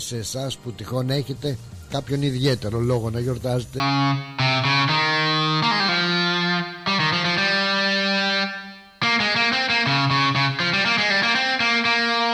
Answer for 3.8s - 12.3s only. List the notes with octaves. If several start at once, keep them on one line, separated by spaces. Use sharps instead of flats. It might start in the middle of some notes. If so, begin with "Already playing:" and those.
Already playing: C#3
C3
C#3
D#3
A#3
G#3
G3
F3
G3
D#3
F3
F3
G3
A#3
G#3
A#3
C4
A#3
C#3
C#3
C#3
F3
G3
A#3
G#3
G3
A#3
C4
A#3
A#3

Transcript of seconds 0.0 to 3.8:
σε εσάς που τυχόν έχετε κάποιον ιδιαίτερο λόγο να γιορτάζετε